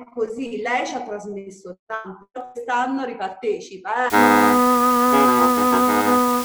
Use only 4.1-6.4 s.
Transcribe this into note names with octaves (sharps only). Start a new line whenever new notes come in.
G#2 B3
C#3
B2
A#2
G#2
F#2
G#2
B3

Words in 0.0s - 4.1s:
così, lei ci ha trasmesso tanto, quest'anno ripartecipa,